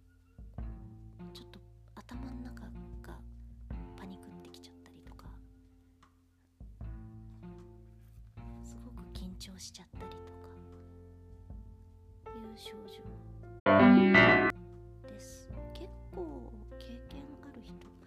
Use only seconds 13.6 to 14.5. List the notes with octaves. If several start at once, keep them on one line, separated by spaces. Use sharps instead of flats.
G2 C5 D5 E5
G3 B3
C#4 E4 F#4
A#1 B6
G#2 B6